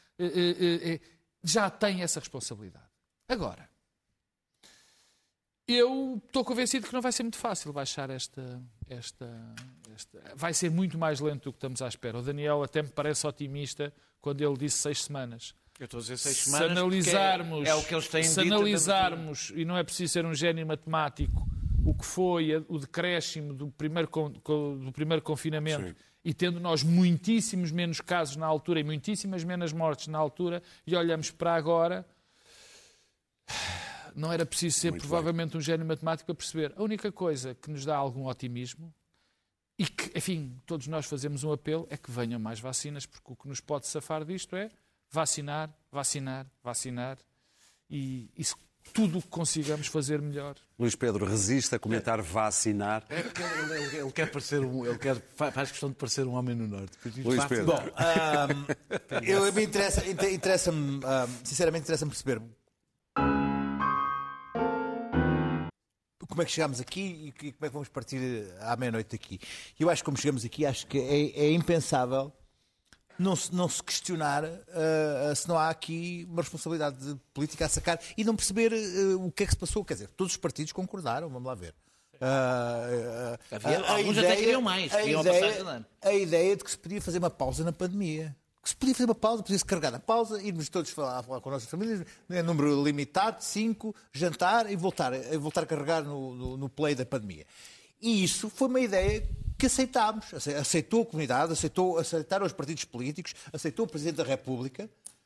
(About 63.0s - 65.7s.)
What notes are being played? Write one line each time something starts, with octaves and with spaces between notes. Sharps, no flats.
C#2 C#3 B4 G#5 E6
C6 C#6 D#6 G6
A#3 C4 A4
F2 D#3 B3 B4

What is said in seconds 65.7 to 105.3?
como é que chegamos aqui e como é que vamos partir à meia-noite daqui. Eu acho que como chegamos aqui, acho que é, é impensável não se, não se questionar ah, se não há aqui uma responsabilidade de política a sacar e não perceber ah, o que é que se passou. Quer dizer, todos os partidos concordaram, vamos lá ver. Ah, Havia- a- a alguns até queriam mais, a queriam a ideia- ano. a ideia de que se podia fazer uma pausa na pandemia. Que se podia fazer uma pausa, podia-se carregar na pausa, irmos todos falar, falar com as nossas famílias, né, número limitado, cinco, jantar e voltar, e voltar a carregar no, no, no play da pandemia. E isso foi uma ideia que aceitámos. Ace- Aceitou a comunidade, aceitou, aceitaram os partidos políticos, aceitou o Presidente da República